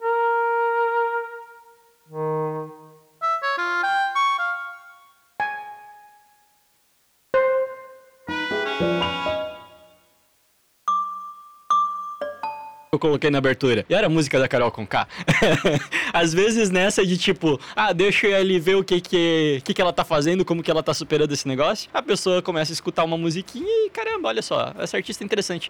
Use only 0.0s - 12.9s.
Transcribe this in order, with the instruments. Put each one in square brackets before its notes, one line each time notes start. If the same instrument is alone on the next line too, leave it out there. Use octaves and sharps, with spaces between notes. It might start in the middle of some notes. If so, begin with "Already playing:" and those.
[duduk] A#4
D#3
[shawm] E5
C#5
F4
G5
C#6
F5
[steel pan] G#5
C5
[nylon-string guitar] D#4 [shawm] B4
[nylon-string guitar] G4 G#4 E5
[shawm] C#4
[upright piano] F3 D5 [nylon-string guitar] B4
[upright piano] B5 F7
D#5
[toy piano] D6
D6
D5
A5